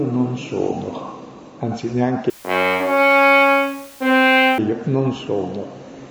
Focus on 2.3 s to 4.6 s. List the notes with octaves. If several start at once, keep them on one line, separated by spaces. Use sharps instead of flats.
F#2
C#4
C4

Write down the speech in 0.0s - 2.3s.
non sono, anzi neanche